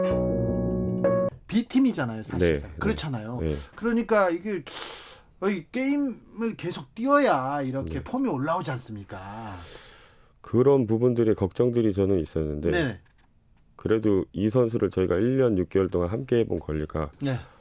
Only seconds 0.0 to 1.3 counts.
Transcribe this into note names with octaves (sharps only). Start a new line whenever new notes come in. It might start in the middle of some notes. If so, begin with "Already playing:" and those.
Already playing: F#3 C#5
B1
A#2
B1
F#3
B1
A#2 C#5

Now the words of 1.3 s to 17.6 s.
B 팀이잖아요, 사실상. 네. 그렇잖아요. 네. 그러니까 이게 어, 이 게임을 계속 뛰어야 이렇게 네. 폼이 올라오지 않습니까? 그런 부분들의 걱정들이 저는 있었는데 네. 그래도 이 선수를 저희가 1년 6개월 동안 함께 해본 권리가 네.